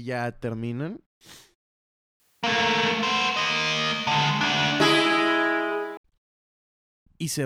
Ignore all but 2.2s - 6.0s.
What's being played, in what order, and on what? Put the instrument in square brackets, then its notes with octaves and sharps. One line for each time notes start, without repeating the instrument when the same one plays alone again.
[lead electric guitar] A3 A#3
B3 C5
A#3 D#5
D3 G#3
D2 D4
[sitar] G#3 E4 G#4